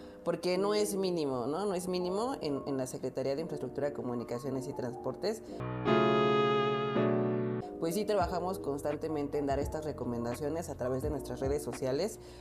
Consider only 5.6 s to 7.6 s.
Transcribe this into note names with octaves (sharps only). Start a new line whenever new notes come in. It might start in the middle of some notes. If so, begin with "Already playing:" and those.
Already playing: B1 B2 F#3
C#3 F#3 A3 F4 G#4
B2 F#3 A3 D4